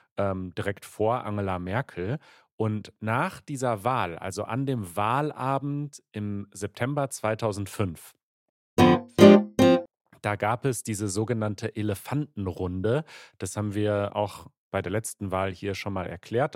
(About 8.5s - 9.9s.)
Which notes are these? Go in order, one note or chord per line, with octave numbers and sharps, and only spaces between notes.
F2 D3 F3 B3
F3 G#3 D4 G4 D5
F3 C4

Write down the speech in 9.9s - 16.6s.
da gab es diese sogenannte Elefantenrunde. Das haben wir auch bei der letzten Wahl hier schon mal erklärt.